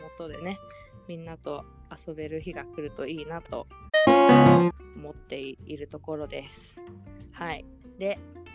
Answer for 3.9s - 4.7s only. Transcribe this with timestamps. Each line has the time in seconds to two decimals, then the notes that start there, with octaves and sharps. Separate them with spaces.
3.94 D#5
4.07 C#4 F4 C5
4.29 C#2 B3
4.46 F3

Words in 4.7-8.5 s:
思っているところです。はいで